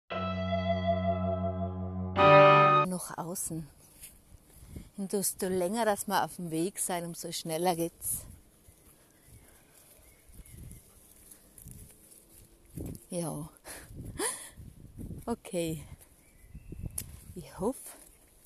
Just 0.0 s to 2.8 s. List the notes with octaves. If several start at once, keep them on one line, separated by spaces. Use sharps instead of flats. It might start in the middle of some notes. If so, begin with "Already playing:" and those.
F#2 E5
D3 G3 D4 F#4 D5 D#6